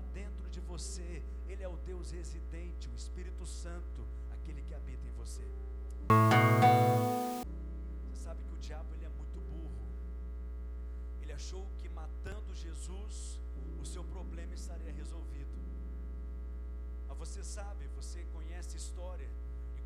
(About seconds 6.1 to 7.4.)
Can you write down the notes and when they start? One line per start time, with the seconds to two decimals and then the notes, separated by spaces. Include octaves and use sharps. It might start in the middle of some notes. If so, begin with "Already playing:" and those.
Already playing: A2
6.31 B2
6.62 B3